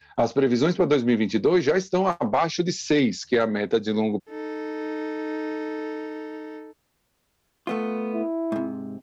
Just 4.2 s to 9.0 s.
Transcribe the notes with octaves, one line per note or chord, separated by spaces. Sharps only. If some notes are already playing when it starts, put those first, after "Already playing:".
D#4 A4
A3 B3 F4
E4
G#2 C3